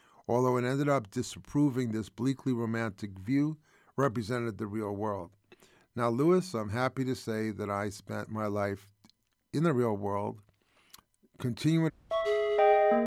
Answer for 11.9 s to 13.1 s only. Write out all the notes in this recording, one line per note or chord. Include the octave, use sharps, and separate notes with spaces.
E5 C#6
G#4
D#5 G5
A#3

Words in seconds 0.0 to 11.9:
although it ended up disapproving this bleakly romantic view, represented the real world. Now, Lewis, I'm happy to say that I spent my life in the real world, continuing